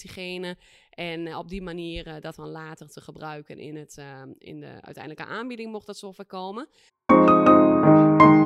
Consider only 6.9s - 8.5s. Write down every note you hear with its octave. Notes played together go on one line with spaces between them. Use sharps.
F3 G#3 C4 D#4 C#6
D#6
F3 G#3 C4 D#4 D#6
D#3 G#3 D#4
D#3 G#3 D#4 C6